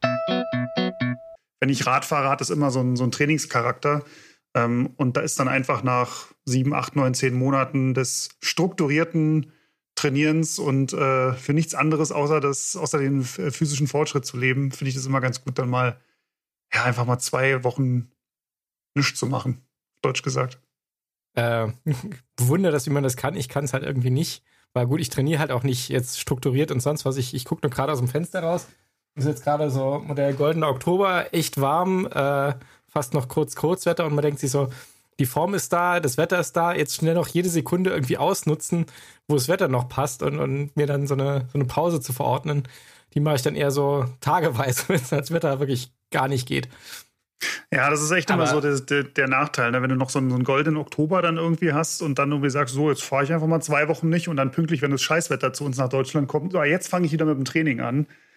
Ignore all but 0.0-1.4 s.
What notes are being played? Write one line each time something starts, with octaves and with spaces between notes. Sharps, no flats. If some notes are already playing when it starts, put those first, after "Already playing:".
B2 E5
F#3 B3
B2
F#3 B3
B2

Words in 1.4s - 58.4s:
wenn ich Rad fahre, hat es immer so einen, so einen Trainingscharakter. Ähm, und da ist dann einfach nach sieben, acht, neun, zehn Monaten des strukturierten Trainierens und äh, für nichts anderes außer, das, außer den physischen Fortschritt zu leben, finde ich das immer ganz gut, dann mal ja, einfach mal zwei Wochen nichts zu machen, deutsch gesagt. Äh, bewundere das, wie man das kann. Ich kann es halt irgendwie nicht. Weil gut, ich trainiere halt auch nicht jetzt strukturiert und sonst was. Ich, ich gucke nur gerade aus dem Fenster raus. Ist jetzt gerade so der goldene Oktober, echt warm, äh, fast noch kurz Kurzwetter und man denkt sich so, die Form ist da, das Wetter ist da, jetzt schnell noch jede Sekunde irgendwie ausnutzen, wo das Wetter noch passt und, und mir dann so eine, so eine Pause zu verordnen. Die mache ich dann eher so tageweise, wenn es als Wetter wirklich gar nicht geht. Ja, das ist echt Aber immer so der, der, der Nachteil, ne? wenn du noch so einen, so einen, goldenen Oktober dann irgendwie hast und dann irgendwie sagst, so, jetzt fahre ich einfach mal zwei Wochen nicht und dann pünktlich, wenn das Scheißwetter zu uns nach Deutschland kommt, so, jetzt fange ich wieder mit dem Training an.